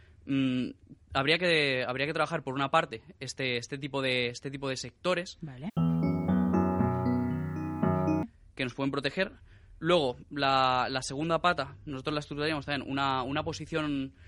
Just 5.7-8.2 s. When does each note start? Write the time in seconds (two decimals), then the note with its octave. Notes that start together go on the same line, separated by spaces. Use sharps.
5.77 E2 E3
6.02 F#2 C#4
6.28 E2 F#3
6.53 F#2 E4
6.79 F#2 B2
7.05 B3
7.30 D#3
7.56 D#4
7.83 F#2 D#3
8.07 D#4